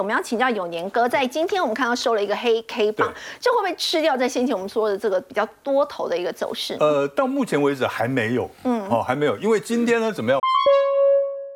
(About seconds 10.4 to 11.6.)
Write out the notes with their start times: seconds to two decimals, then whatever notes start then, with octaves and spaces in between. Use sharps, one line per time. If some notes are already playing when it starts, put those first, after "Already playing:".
10.43 C6
10.55 C#6
10.66 C#5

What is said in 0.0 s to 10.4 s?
我们要请教永年哥，在今天我们看到收了一个黑 K 棒，这会不会吃掉在先前我们说的这个比较多头的一个走势？呃，到目前为止还没有，嗯，哦，还没有，因为今天呢怎么样？